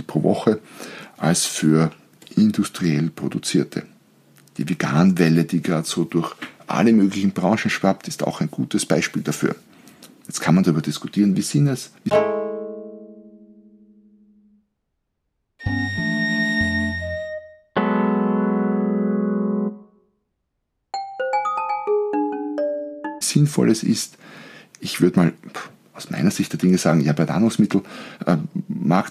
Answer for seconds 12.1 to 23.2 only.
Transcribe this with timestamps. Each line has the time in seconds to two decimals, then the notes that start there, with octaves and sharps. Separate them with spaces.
12.11 G#3 A3 E4
15.66 G2 B3 C#4 A#6
15.97 E3 F3 G#3 A3 D4
16.60 F2
17.00 D#5
17.77 F#3 G#3 B3 A4
20.94 G5
21.20 C5
21.33 G#5
21.45 D#6
21.57 A5
21.69 G#5
21.87 G#4
22.13 D4
22.32 C#4
22.58 D5
23.04 D#4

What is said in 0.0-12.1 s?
pro Woche als für industriell produzierte. Die Veganwelle, die gerade so durch alle möglichen Branchen schwappt, ist auch ein gutes Beispiel dafür. Jetzt kann man darüber diskutieren, wie,